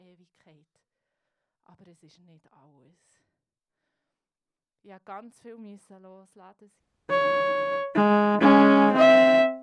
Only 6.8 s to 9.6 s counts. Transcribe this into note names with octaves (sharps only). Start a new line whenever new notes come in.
C#5
G#3
G#3 C#4
C4 E5